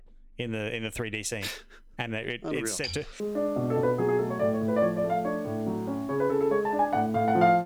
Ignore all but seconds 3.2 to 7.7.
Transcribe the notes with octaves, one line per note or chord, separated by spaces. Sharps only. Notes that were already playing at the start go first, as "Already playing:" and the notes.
Already playing: G#3
D4
B2
A4
B2
B4
F#3 G#4
G#4
A3 A4
C#5
A2 D5
C#5
A2
B4
D5
F3 C#5
D5
A3
F5
D4 C#5
A2
F#3
C#4
C#3 C#5
B4
C#3 A4
A4
G#3 C#5
A5
D4
G#5
A2 F#5
A2 F5
F#5
F3
F5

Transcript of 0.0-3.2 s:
in the in the 3d scene and it, it's set to